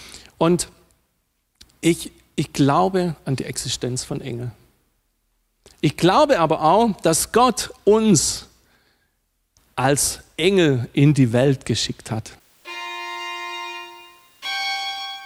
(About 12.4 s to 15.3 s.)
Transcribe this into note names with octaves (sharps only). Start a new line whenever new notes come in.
F4 A#5
G5 C#6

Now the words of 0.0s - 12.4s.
Und ich, ich glaube an die Existenz von Engeln. Ich glaube aber auch, dass Gott uns als Engel in die Welt geschickt hat.